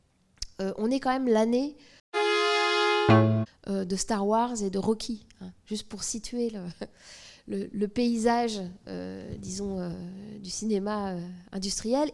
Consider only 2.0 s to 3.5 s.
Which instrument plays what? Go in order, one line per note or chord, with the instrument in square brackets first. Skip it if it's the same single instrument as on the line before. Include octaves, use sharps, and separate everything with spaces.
[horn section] F4 G#4
[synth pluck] A2 A3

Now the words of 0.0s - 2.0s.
Euh, on est quand même l'année